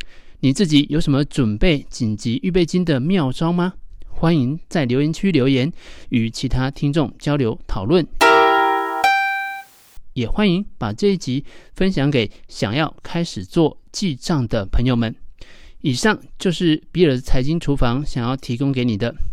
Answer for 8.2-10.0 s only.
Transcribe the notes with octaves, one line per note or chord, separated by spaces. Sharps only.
E4 G4 A#4 A#5
G5